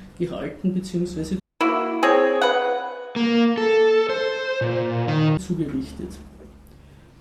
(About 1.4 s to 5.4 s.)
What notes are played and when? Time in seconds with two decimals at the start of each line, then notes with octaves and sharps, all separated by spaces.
1.61 A#3 E4 F#4
2.03 C4 G#4 C#5
2.42 B4 F#5
3.16 A#3
3.58 A4
4.09 C5
4.61 A#2
5.07 D#3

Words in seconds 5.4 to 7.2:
zugerichtet.